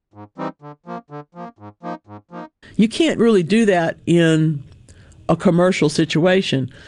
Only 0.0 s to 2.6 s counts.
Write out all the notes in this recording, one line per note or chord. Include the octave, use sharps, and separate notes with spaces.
G#2
E3 G3 C4 D#4
D3
F3 A#3
D3
F3 A#3
G#2
F3 A#3 D#4
G#2
F3 A#3 D#4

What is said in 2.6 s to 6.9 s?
You can't really do that in a commercial situation,